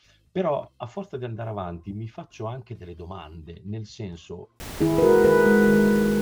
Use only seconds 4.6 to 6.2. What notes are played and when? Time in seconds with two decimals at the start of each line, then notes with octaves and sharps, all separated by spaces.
4.81 D#3 E4 G#4
4.98 B4
5.02 G#3 F#4 A#4
5.24 D#3 G#4 B4
5.46 G#3
5.68 D#3
5.90 G#3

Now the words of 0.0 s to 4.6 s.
Però a forza di andare avanti mi faccio anche delle domande, nel senso,